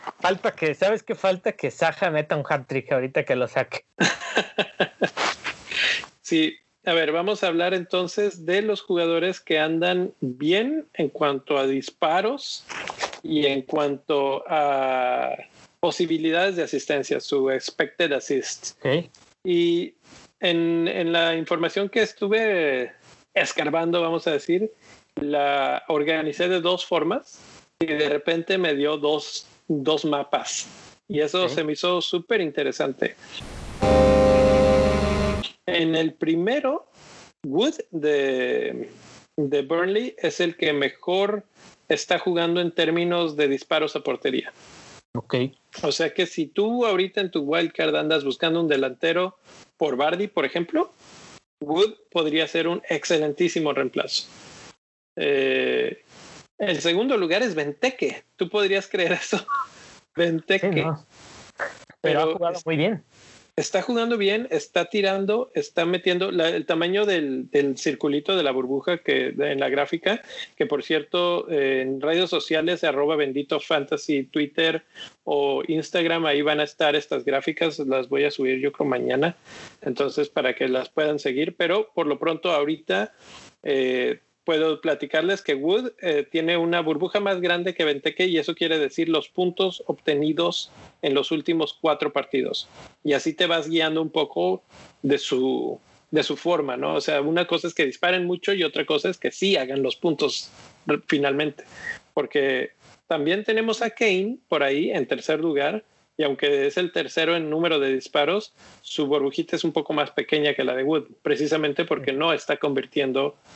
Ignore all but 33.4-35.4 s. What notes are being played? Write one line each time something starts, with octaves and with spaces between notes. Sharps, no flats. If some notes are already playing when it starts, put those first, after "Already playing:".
D2 G2 G#3 C4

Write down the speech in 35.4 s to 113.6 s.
En el primero, Wood de, de Burnley es el que mejor está jugando en términos de disparos a portería. Ok. O sea que si tú ahorita en tu wildcard andas buscando un delantero por Bardi, por ejemplo, Wood podría ser un excelentísimo reemplazo. Eh, el segundo lugar es Venteque. ¿Tú podrías creer eso? Venteque. Pero, ha jugado muy bien. Está jugando bien, está tirando, está metiendo el tamaño del, circulito de la burbuja que en la gráfica, que por cierto en redes sociales arroba bendito fantasy, Twitter o Instagram, ahí van a estar estas gráficas, las voy a subir yo creo mañana, entonces para que las puedan seguir, pero por lo pronto ahorita eh, puedo platicarles que Wood eh, tiene una burbuja más grande que Venteque y eso quiere decir los puntos obtenidos en los últimos cuatro partidos. Y así te vas guiando un poco de su, de su forma, ¿no? O sea, una cosa es que disparen mucho y otra cosa es que sí hagan los puntos finalmente. Porque también tenemos a Kane por ahí en tercer lugar y aunque es el tercero en número de disparos, su burbujita es un poco más pequeña que la de Wood, precisamente porque no está convirtiendo